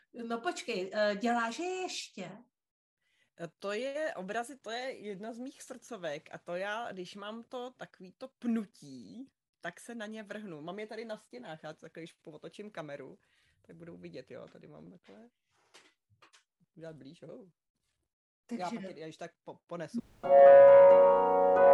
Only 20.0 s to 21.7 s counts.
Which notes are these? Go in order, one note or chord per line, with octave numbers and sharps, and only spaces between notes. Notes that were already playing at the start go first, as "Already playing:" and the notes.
B2 F#3 C#4 C#5 F5
C#5
B4 D#5
A#4 C#5
B2 F#3 C#4 A#4 C#5
B2 A#3 C#4 G#4 B4